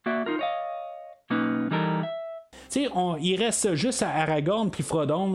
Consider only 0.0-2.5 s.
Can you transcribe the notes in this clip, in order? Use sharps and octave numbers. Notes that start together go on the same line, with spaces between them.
A#3 F#4 D5 E5
D#4 F4 A#4
C#5 D#5 F5
B1 A#3 C#4 D#4 B4
E3 G3 D#4 A4 A#4
E5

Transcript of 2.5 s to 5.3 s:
tu sais, il reste juste à Aragorn puis Frodon.